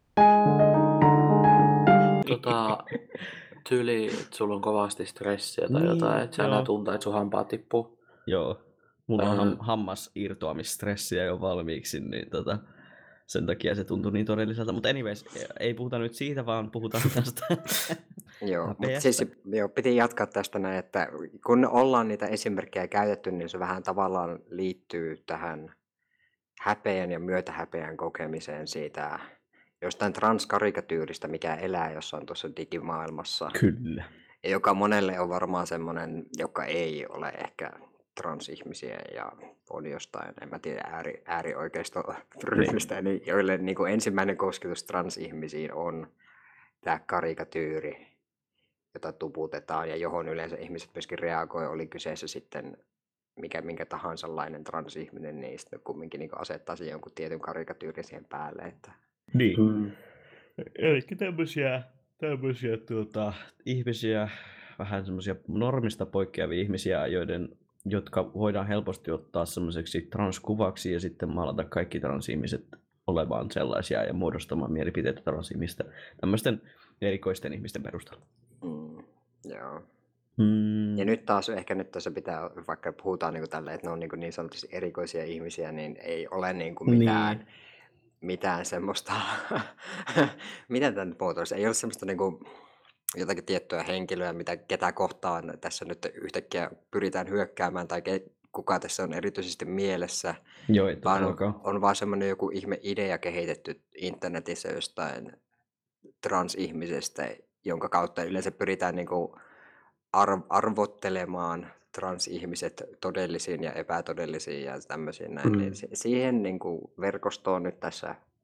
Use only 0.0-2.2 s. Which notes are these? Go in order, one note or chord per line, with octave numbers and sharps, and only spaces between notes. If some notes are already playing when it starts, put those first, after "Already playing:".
G#3 G#5
D3
D#5
D#4
D3 A#5
G#3
G#5
D3
G3 F5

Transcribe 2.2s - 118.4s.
tota, tyyli, että sulla on kovasti stressiä tai Niin, jotain, että sä tuntuu, että sun hampaat tippuu. Joo. Mulla on Ää. ham- hammasirtoamisstressiä jo valmiiksi, niin tota, sen takia se tuntui niin todelliselta. Mutta anyways, ei puhuta nyt siitä, vaan puhutaan tästä. Joo, mutta siis joo, piti jatkaa tästä näin, että kun ollaan niitä esimerkkejä käytetty, niin se vähän tavallaan liittyy tähän häpeän ja myötähäpeän kokemiseen siitä jostain transkarikatyyristä, mikä elää jossain tuossa digimaailmassa. Kyllä. Ja joka monelle on varmaan semmoinen, joka ei ole ehkä transihmisiä ja on jostain, en mä tiedä, ääri, äärioikeistoryhmistä, niin joille niin kuin ensimmäinen kosketus transihmisiin on tämä karikatyyri, jota tuputetaan ja johon yleensä ihmiset myöskin reagoi, oli kyseessä sitten mikä, minkä tahansa lainen transihminen, niin sitten kumminkin niin asettaa jonkun tietyn karikatyyrin siihen päälle. Että... Niin. Mm. Eli tämmöisiä, tämmöisiä tuota, ihmisiä, vähän semmoisia normista poikkeavia ihmisiä, joiden, jotka voidaan helposti ottaa semmoiseksi transkuvaksi ja sitten maalata kaikki transihmiset olemaan sellaisia ja muodostamaan mielipiteitä transihmistä tämmöisten erikoisten ihmisten perusteella. Mm, joo. Mm, Ja nyt taas ehkä nyt tässä pitää, vaikka puhutaan niin tällä, että ne on niin, niin sanotusti erikoisia ihmisiä, niin ei ole niin kuin mitään, niin. Mitään semmoista, miten tämä nyt muotoilisi, ei ole semmoista niin kuin jotakin tiettyä henkilöä, mitä ketä kohtaan tässä nyt yhtäkkiä pyritään hyökkäämään tai ke, kuka tässä on erityisesti mielessä, Joo, vaan on, on vaan semmoinen joku ihme idea kehitetty internetissä jostain transihmisestä, jonka kautta yleensä pyritään niin kuin arv- arvottelemaan transihmiset todellisiin ja epätodellisiin ja tämmöisiin näin. Mm. Niin si- siihen niin kuin verkostoon nyt tässä